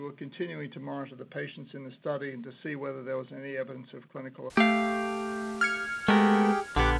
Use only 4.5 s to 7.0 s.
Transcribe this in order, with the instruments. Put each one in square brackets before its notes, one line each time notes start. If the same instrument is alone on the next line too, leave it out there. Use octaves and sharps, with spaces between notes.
[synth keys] A3 [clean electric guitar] G4 F5
[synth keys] F6 G#6 C#7
[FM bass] G#3 [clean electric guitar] A3 B3 A#4 [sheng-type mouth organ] G4 G#4 G5
[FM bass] A#1 [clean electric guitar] D3 B3 [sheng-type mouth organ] G4 F#5 D6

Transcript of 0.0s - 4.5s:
were continuing to monitor the patients in the study and to see whether there was any evidence of clinical